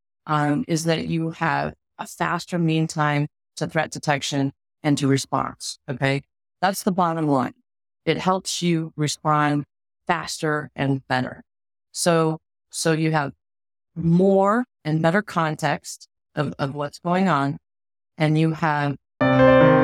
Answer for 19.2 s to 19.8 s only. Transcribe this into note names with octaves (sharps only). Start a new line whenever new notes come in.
C3 D5
C5
D5
D#3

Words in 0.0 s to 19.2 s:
um, is that you have a faster mean time to threat detection and to response. Okay. That's the bottom line it helps you respond faster and better. So, so you have more and better context of, of what's going on and you have